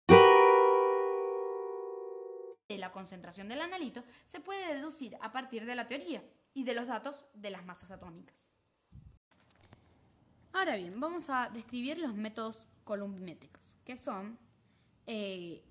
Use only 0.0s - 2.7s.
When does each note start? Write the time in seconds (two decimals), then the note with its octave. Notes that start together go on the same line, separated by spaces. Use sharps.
0.09 F#4 G4 A#4 B4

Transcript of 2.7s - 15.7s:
y la concentración del analito se puede deducir a partir de la teoría y de los datos de las masas atómicas. Ahora bien, vamos a describir los métodos columbimétricos, que son eh,